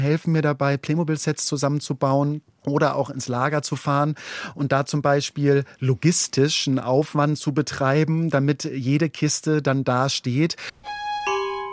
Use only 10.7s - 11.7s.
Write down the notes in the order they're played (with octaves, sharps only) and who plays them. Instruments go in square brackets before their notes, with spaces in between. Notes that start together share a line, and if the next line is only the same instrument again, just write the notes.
[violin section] G#5
[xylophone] G4 [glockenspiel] B5 C6 C#7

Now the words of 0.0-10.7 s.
helfen mir dabei, Playmobil-Sets zusammenzubauen oder auch ins Lager zu fahren und da zum Beispiel logistisch einen Aufwand zu betreiben, damit jede Kiste dann da steht,